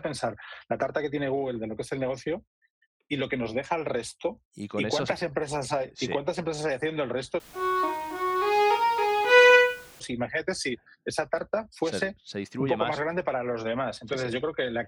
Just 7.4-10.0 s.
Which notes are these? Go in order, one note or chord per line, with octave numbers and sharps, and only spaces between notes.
F#4
D#4
F#4
G#4
A#4
G#4
B4